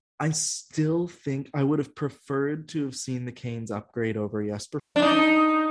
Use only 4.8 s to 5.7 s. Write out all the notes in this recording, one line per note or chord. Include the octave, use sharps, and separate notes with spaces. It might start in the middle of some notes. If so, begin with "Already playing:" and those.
D4
D#4